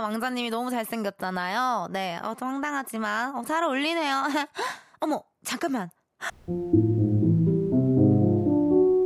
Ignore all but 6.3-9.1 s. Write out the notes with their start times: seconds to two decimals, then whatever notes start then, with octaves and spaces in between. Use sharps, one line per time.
6.48 F3
6.73 A2
6.98 G#2
7.22 E3
7.46 G3
7.72 C3
7.97 G#2
8.21 F3
8.46 D4
8.71 F#4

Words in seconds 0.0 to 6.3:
왕자님이 너무 잘생겼잖아요. 네, 어, 좀 황당하지만, 어, 잘 어울리네요. 어머, 잠깐만.